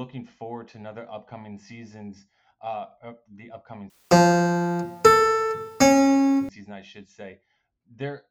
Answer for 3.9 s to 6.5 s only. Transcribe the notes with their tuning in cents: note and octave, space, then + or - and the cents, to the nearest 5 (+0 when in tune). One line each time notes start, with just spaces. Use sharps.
F3 -10
A4 +10
C#4 -20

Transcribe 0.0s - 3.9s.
looking forward to another upcoming seasons, uh, the upcoming